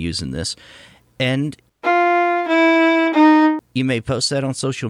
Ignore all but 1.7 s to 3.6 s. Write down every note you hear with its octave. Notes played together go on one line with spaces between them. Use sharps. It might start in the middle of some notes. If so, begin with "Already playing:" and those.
F4
E4
D#4